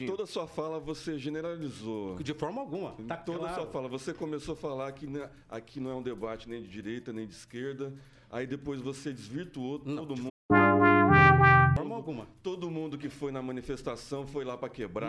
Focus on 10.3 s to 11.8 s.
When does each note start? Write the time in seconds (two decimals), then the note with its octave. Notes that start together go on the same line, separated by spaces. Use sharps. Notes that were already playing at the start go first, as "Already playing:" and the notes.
10.50 G#2 G3 D4 F4 G#4
10.80 F4
11.09 F2 C3 D#3 G4
11.38 G4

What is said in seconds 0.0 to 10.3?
Em toda a sua fala, você generalizou. De forma alguma. Em tá toda a claro. sua fala, você começou a falar que aqui não é um debate nem de direita, nem de esquerda. Aí depois você desvirtuou não, todo de mundo.